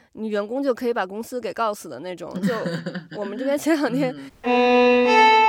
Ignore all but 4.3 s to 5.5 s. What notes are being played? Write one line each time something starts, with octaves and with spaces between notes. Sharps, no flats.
B3
A4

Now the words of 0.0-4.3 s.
你员工就可以把公司给告死的那种。就我们这边前两天